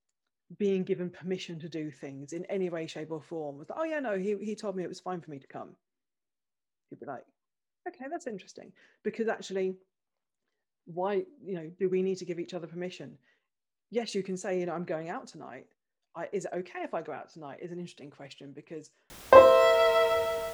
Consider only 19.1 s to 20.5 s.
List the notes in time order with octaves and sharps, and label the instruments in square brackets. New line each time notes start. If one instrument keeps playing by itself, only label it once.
[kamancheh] A#4 E5 [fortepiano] C5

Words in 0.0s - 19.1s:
being given permission to do things in any way shape or form was like oh yeah no he, he told me it was fine for me to come. You'd be like okay that's interesting. Because actually why you know do we need to give each other permission? Yes you can say you know i'm going out tonight. I, is it okay if i go out tonight is an interesting question because